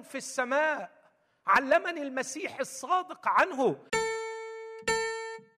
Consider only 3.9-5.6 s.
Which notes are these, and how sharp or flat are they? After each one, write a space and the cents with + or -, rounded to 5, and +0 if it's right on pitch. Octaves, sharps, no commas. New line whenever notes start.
A4 +25
A4 +35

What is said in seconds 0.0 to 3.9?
في السماء علمني المسيح الصادق عنه